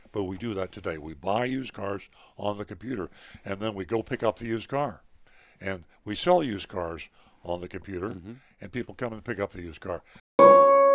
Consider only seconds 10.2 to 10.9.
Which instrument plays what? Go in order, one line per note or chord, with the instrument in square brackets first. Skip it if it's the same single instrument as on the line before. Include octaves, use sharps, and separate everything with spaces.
[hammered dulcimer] C#5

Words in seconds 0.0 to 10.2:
But we do that today. We buy used cars on the computer, and then we go pick up the used car. And we sell used cars on the computer, mm-hmm. and people come and pick up the used car.